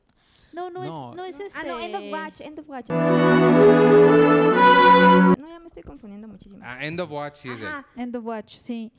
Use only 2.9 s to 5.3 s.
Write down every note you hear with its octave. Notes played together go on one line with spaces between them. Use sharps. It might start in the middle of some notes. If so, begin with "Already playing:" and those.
Already playing: E3 B3 D4
F#4
G#4
A4
F#3 C#4 B4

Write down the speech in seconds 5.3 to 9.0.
No, ya me estoy confundiendo muchísimo. Ah, End of Watch sí es de él. Ajá. End of Watch, sí.